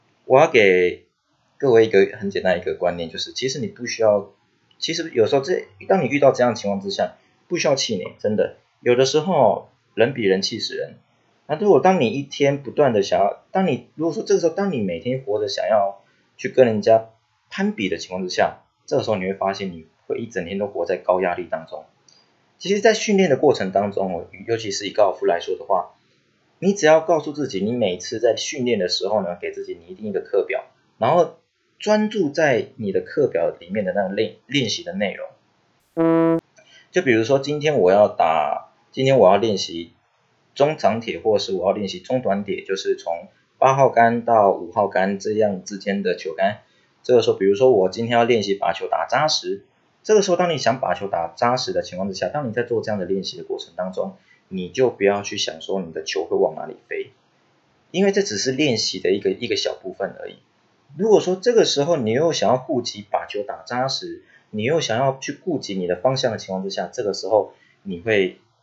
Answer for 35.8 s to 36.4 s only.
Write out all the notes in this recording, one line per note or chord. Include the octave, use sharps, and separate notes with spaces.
E3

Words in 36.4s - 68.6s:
就比如说，今天我要打，今天我要练习中长铁，或是我要练习中短铁，就是从八号杆到五号杆这样之间的球杆。这个时候，比如说我今天要练习把球打扎实。这个时候，当你想把球打扎实的情况之下，当你在做这样的练习的过程当中，你就不要去想说你的球会往哪里飞，因为这只是练习的一个一个小部分而已。如果说这个时候你又想要顾及把球打扎实，你又想要去顾及你的方向的情况之下，这个时候你会